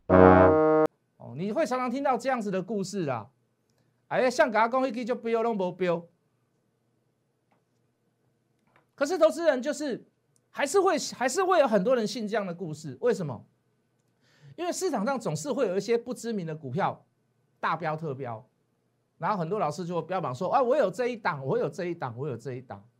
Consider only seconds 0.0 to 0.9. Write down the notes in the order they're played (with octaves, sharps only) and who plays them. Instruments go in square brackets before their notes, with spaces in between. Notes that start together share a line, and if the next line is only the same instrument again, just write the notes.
[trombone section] F#2 [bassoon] D#3